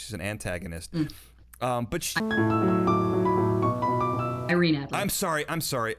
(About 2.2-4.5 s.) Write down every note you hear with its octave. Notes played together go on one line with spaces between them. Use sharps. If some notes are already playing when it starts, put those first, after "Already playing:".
Already playing: A3
G#6
A2
E6
F#3
E6
A2 D6
F#3
B5
A2
B2 C#6
B5
B2
D6
B2
E6